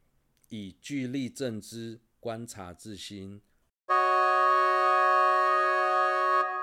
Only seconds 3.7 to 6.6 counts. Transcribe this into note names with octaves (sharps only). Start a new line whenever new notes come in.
F#4 C#5 D#5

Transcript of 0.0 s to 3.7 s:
以具力正知观察自心。